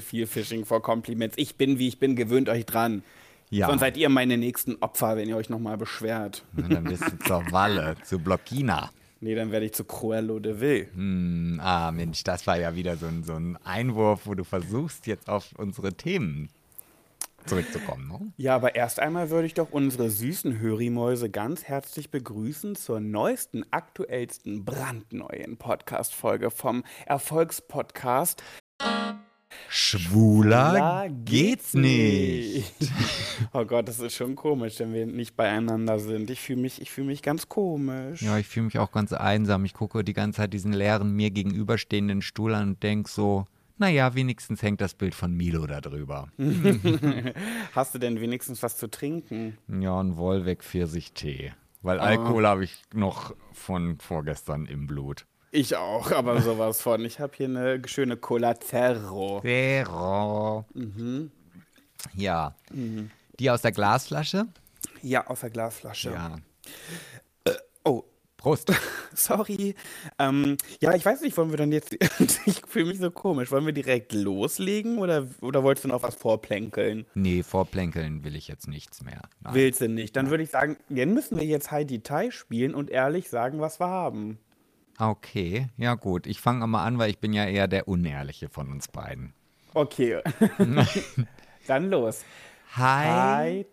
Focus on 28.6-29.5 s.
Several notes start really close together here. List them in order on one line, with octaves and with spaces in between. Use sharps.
C#4 G#3 A#3